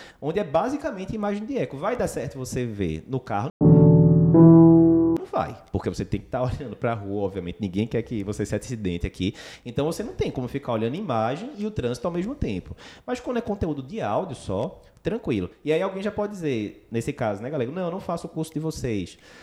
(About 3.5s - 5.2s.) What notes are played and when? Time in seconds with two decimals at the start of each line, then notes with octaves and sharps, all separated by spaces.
3.61 E2 B2 D3 F#3 C#4
4.34 E3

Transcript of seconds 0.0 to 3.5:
onde é basicamente imagem de eco. Vai dar certo você ver no carro?